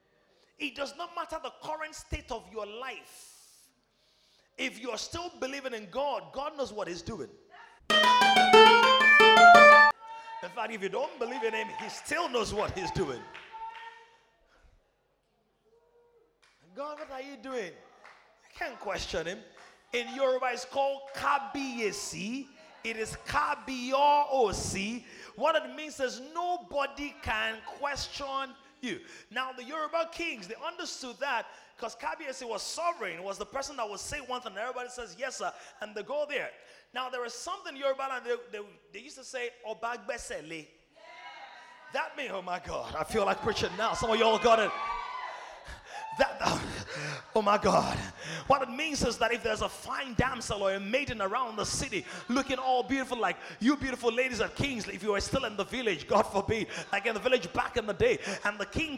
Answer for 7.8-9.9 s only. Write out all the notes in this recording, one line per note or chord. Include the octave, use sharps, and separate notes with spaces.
D#5
B4
G5
F#5
A4
A#4
C5
D5
A4
F5
D5
A5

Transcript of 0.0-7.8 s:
It does not matter the current state of your life. If you're still believing in God, God knows what He's doing.